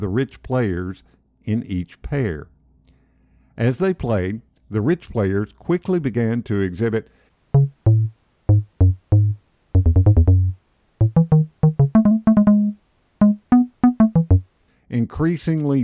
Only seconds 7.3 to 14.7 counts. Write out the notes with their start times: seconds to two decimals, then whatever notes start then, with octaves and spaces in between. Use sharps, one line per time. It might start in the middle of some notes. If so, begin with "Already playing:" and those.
7.54 C#3
7.86 A2
8.49 G#2
8.81 F#2
9.12 G#2
9.75 F#2
9.86 E2
9.96 F#2
10.06 G#2
10.17 E2
10.28 F#2
11.01 A2
11.16 E3
11.32 D#3
11.63 D#3
11.79 C#3
11.95 A3
12.05 G#3
12.11 A3
12.27 A3
12.37 G#3
12.47 G#3
13.21 G#3
13.52 B3
13.84 B3
14.00 A3
14.16 E3
14.31 F#2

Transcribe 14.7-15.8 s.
increasingly